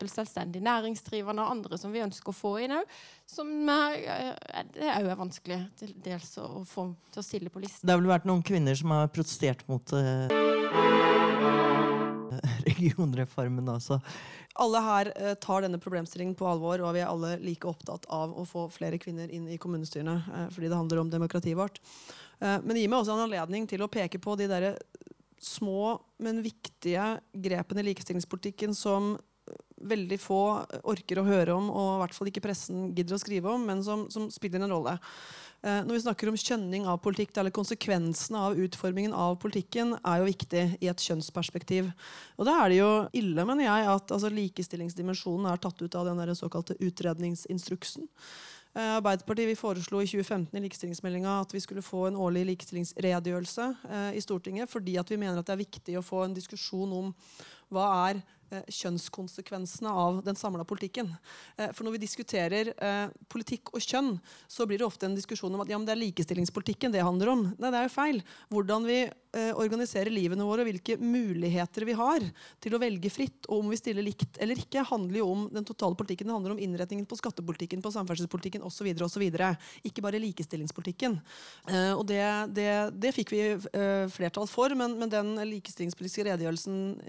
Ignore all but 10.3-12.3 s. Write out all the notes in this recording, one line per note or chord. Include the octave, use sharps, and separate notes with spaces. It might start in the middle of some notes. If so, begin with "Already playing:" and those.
Already playing: A3 D4 A4 D5
E3 A3 C4 G#4 B4
D3 A3 E4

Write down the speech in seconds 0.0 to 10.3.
selvstendig næringsdrivende og andre som vi ønsker å få inn òg. Som er, det er jo vanskelig til dels å få til å stille på listen. Det har vel vært noen kvinner som har protestert mot